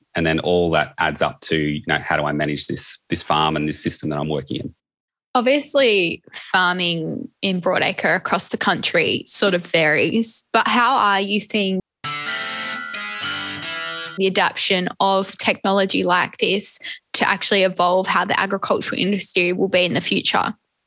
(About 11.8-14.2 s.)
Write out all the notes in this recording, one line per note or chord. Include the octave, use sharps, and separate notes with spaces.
D3 E6
A3 C4 F6 B6
F#6
G#4 D#5
G2 D3 F6 F#7 G7
E3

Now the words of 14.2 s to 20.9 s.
the adoption of technology like this to actually evolve how the agricultural industry will be in the future?